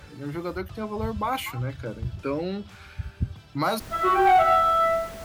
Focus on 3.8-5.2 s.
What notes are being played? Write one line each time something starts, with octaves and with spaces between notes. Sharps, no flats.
E5
F#4
G5
F#5
E5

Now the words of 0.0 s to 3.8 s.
Ele é um jogador que tem um valor baixo, né, cara? Então, mais